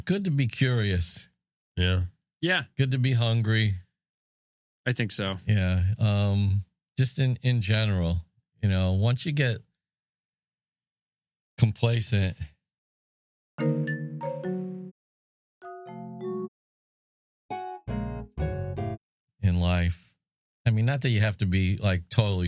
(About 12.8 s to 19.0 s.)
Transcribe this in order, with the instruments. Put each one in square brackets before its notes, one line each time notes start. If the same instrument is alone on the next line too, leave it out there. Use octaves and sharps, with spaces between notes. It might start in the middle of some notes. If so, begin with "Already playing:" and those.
[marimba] D3 D#3 A#3 D#4 A#4 C5
A6
C5 C#5 A#5
F#3 F#4
F#4 F5 D#6
C3 F3 A3
[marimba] F#3 G#3 [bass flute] F#4
[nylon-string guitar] F#4 F#5 G#5
[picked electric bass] A#1 [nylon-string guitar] C#3 G#3 A#3
[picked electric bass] D2 D#3 E3 [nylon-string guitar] G#2 F#4 C#5
[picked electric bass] F#1
[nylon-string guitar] A2 G4 F5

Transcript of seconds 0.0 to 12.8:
good to be curious. Yeah. Yeah, Good to be hungry. I think so. Yeah. Um, just in, in general, you know, once you get complacent